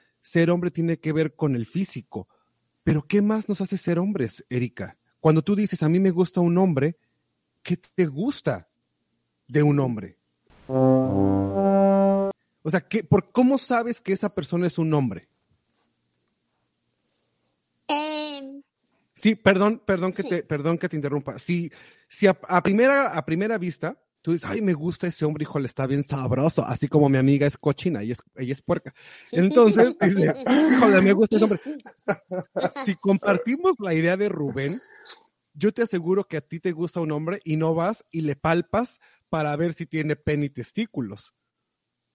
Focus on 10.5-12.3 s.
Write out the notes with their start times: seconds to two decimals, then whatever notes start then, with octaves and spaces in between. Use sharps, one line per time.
10.70 C3
11.05 G2
11.51 G3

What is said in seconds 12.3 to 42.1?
O sea, ¿qué, por, ¿cómo sabes que esa persona es un hombre? Eh, Sí, perdón, perdón que Sí. te, perdón que te interrumpa. Si, si a, a primera, a primera vista tú dices, ay, me gusta ese hombre, híjole, está bien sabroso, así como mi amiga es cochina y es, ella es puerca. Entonces, dice, híjole, me gusta ese hombre. Si compartimos la idea de Rubén, yo te aseguro que a ti te gusta un hombre y no vas y le palpas para ver si tiene pene y testículos.